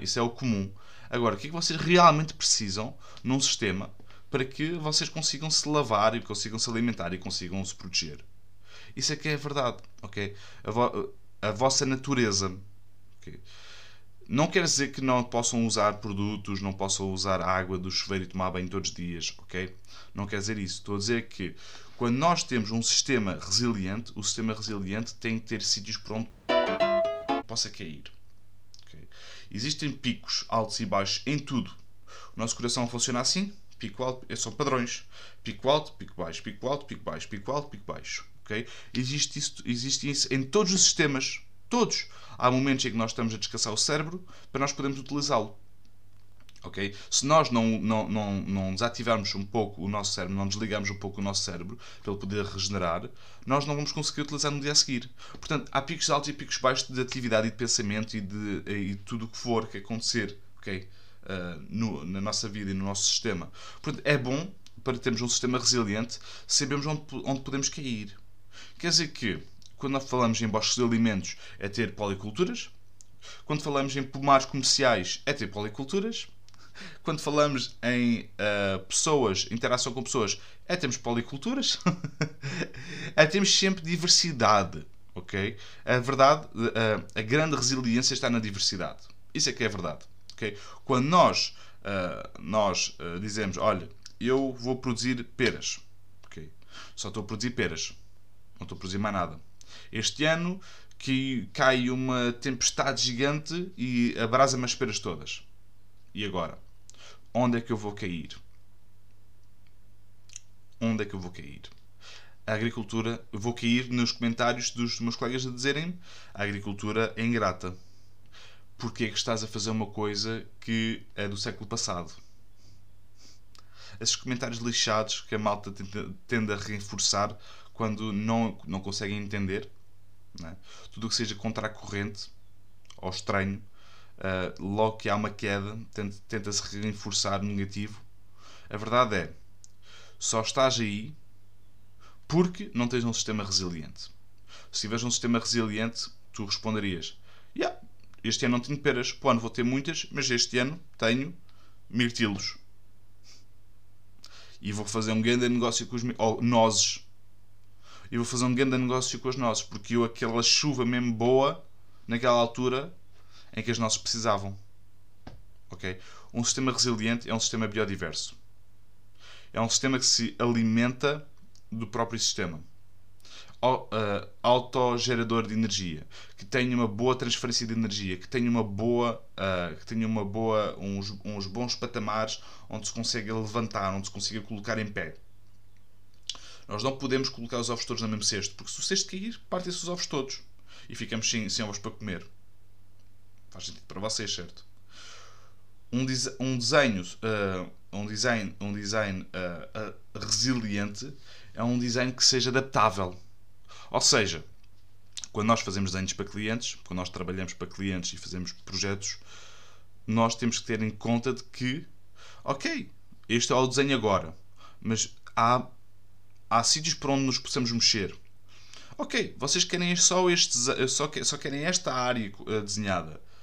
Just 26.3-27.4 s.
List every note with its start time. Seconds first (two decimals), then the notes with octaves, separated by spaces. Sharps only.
26.49 B3 E4 F#4 B4 D5 E5
26.66 G2 F#3 G3 A3
26.80 G3 F4 E5
27.04 G#4
27.28 B3 C#4 F4 A4 G#5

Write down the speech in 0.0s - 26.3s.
isso é o comum. Agora, o que é que vocês realmente precisam num sistema para que vocês consigam se lavar e consigam se alimentar e consigam se proteger? Isso é que é a verdade, ok? A, vo a vossa natureza. Não quer dizer que não possam usar produtos, não possam usar água do chuveiro e tomar banho todos os dias, ok? Não quer dizer isso. Estou a dizer que quando nós temos um sistema resiliente, o sistema resiliente tem que ter sítios por onde